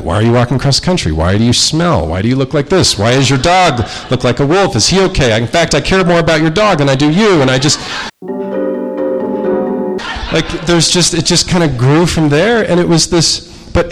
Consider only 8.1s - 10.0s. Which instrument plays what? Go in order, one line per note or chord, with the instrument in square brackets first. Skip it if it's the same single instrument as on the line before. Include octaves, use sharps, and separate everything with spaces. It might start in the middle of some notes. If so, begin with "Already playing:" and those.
[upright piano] F#3
[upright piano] G3 [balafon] B3
[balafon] D4 F#4 A4 C5
B3
D4 F#4 A4 C5
[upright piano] G3
[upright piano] G#3 [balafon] B3
[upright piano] G3
[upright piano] F#3 [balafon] D4 F#4 A4 C5
[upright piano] G3 [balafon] B3